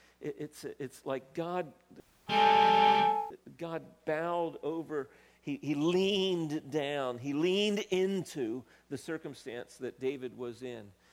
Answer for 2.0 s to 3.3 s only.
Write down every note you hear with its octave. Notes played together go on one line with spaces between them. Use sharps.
G3 G#3 A4 G#5